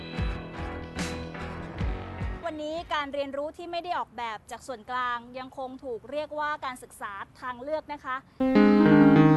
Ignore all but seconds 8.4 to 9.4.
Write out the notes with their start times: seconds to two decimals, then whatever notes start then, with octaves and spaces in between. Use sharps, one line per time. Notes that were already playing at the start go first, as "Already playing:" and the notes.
Already playing: C4
8.55 G#3 D4
8.80 D#4
8.85 D#3
8.91 D4
9.01 C#4
9.16 D#3